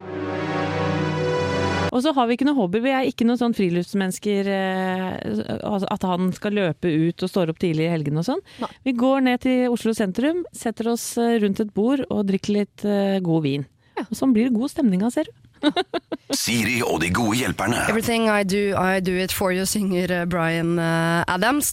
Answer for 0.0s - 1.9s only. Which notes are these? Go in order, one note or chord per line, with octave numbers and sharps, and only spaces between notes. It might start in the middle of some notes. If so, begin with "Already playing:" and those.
Already playing: G2 D#3 F#3
C#5
B4
B4
F#2 C#3 E3 G3 B4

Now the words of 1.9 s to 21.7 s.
Og så har vi ikke noe hobby. Vi er ikke noen sånn friluftsmennesker eh, altså at han skal løpe ut og står opp tidlig i helgene og sånn. Nei. Vi går ned til Oslo sentrum, setter oss eh, rundt et bord og drikker litt god vin. Ja. Og sånn blir det god stemning av, ser du. Siri og de gode hjelperne. Everything I do, I do it for you, synger Brian Bryan eh, Adams.